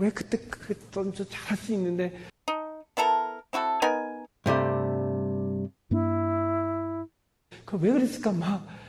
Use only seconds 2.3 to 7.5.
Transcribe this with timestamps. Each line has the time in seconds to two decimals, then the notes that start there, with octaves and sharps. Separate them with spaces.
2.48 D#4
2.97 B3 E4 A4 A#4
3.53 C4 E4 F#4 A4
3.82 B3 D#4 A#4 G#5
4.46 G2 C3 G3 A3
5.91 G2 A#3 D4 E4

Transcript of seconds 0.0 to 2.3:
왜 그때 그랬던 저 잘할 수 있는데